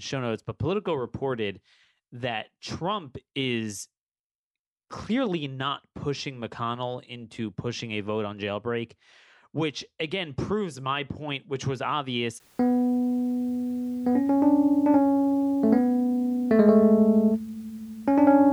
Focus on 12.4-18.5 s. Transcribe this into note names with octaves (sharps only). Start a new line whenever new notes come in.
B3
B3
C#4
C#4
D4
D4
C#4
A3
B3
A3
G#3
A3
C#4
D4
C#4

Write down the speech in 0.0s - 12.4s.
show notes, but Politico reported that Trump is clearly not pushing McConnell into pushing a vote on jailbreak, which again proves my point, which was obvious